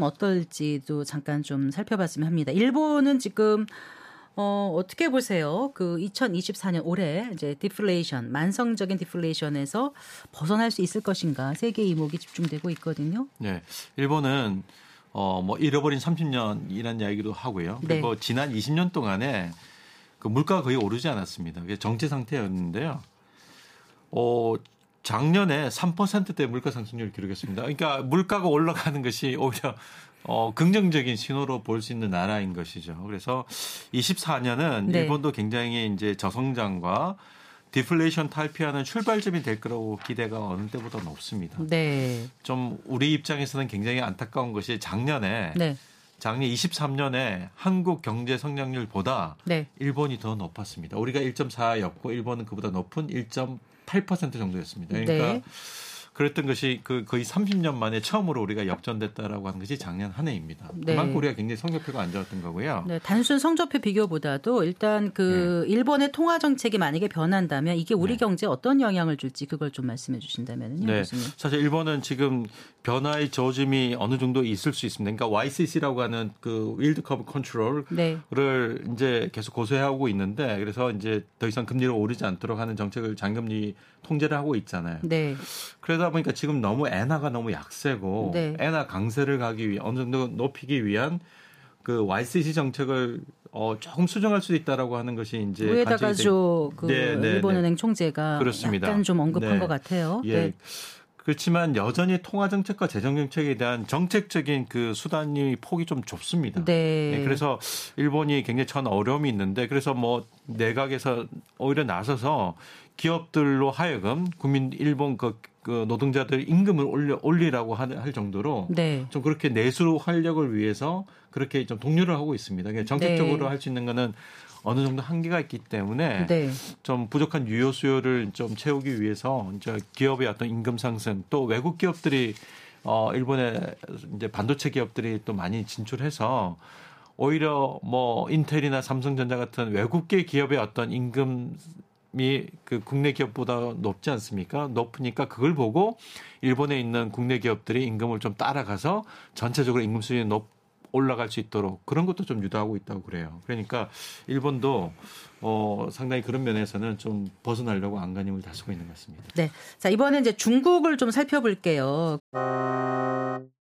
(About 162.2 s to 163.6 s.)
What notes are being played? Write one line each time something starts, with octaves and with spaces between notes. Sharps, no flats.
C3 C4 F#4 D#5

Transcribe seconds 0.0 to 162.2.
어떨지도 잠깐 좀 살펴봤으면 합니다. 일본은 지금 어, 어떻게 보세요? 그 2024년 올해 이제 디플레이션, 만성적인 디플레이션에서 벗어날 수 있을 것인가 세계 이목이 집중되고 있거든요. 네. 일본은 어, 뭐 잃어버린 30년이라는 이야기도 하고요. 네. 그리고 지난 20년 동안에 그 물가가 거의 오르지 않았습니다. 그게 정체 상태였는데요. 어, 작년에 3%대 물가 상승률을 기록했습니다. 그러니까 물가가 올라가는 것이 오히려 어, 긍정적인 신호로 볼수 있는 나라인 것이죠. 그래서 24년은 네. 일본도 굉장히 이제 저성장과 디플레이션 탈피하는 출발점이 될 거라고 기대가 어느 때보다 높습니다. 네. 좀 우리 입장에서는 굉장히 안타까운 것이 작년에 네. 작년 23년에 한국 경제 성장률보다 네. 일본이 더 높았습니다. 우리가 1.4였고 일본은 그보다 높은 1.8% 정도였습니다. 그러니까 네. 그랬던 것이 그 거의 30년 만에 처음으로 우리가 역전됐다라고 하는 것이 작년 한 해입니다. 네. 그만큼 우리가 굉장히 성적표가 안 좋았던 거고요. 네, 단순 성적표 비교보다도 일단 그 네. 일본의 통화 정책이 만약에 변한다면 이게 우리 네. 경제에 어떤 영향을 줄지 그걸 좀 말씀해 주신다면요. 네. 교수님. 사실 일본은 지금 변화의 조짐이 어느 정도 있을 수 있습니다. 그러니까 YCC라고 하는 그 yield curve control을 네. 이제 계속 고수하고 있는데 그래서 이제 더 이상 금리를 오르지 않도록 하는 정책을 장기 금리 통제를 하고 있잖아요. 네. 그래서 그러다 보니까 지금 너무 엔화가 너무 약세고 네. 엔화 강세를 가기 위해 어느 정도 높이기 위한 그 YCC 정책을 어 조금 수정할 수 있다라고 하는 것이 이제 우에다 가즈오 그 네, 네, 일본은행 네. 총재가 그렇습니다. 약간 좀 언급한 네. 것 같아요. 예. 네. 그렇지만 여전히 통화 정책과 재정 정책에 대한 정책적인 그 수단이 폭이 좀 좁습니다. 네. 네. 그래서 일본이 굉장히 전 어려움이 있는데 그래서 뭐 내각에서 오히려 나서서 기업들로 하여금 국민 일본 그, 그 노동자들 임금을 올려 올리라고 할 정도로 네. 좀 그렇게 내수 활력을 위해서 그렇게 좀 독려를 하고 있습니다. 그러니까 정책적으로 네. 할수 있는 거는 어느 정도 한계가 있기 때문에 네. 좀 부족한 유효 수요를 좀 채우기 위해서 이제 기업의 어떤 임금 상승 또 외국 기업들이 어 일본의 이제 반도체 기업들이 또 많이 진출해서 오히려 뭐 인텔이나 삼성전자 같은 외국계 기업의 어떤 임금 이그 국내 기업보다 높지 않습니까? 높으니까 그걸 보고 일본에 있는 국내 기업들이 임금을 좀 따라가서 전체적으로 임금 수준이 높 올라갈 수 있도록 그런 것도 좀 유도하고 있다고 그래요. 그러니까 일본도 어 상당히 그런 면에서는 좀 벗어나려고 안간힘을 다쓰고 있는 것 같습니다. 네. 자, 이번에 이제 중국을 좀 살펴볼게요.